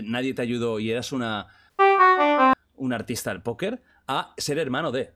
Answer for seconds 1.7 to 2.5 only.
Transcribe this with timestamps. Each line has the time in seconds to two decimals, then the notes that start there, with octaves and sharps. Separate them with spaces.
1.79 G4
1.99 F#4
2.19 D4
2.38 C4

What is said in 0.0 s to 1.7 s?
nadie te ayudó y eras una,